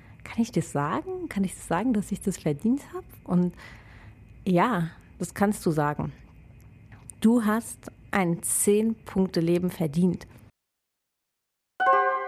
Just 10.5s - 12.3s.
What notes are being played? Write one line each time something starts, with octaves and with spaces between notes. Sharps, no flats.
F#5
C5
G4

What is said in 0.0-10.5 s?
kann ich das sagen? Kann ich das sagen, dass ich das verdient habe? Und ja, das kannst du sagen. Du hast ein Zehn-Punkte-Leben verdient.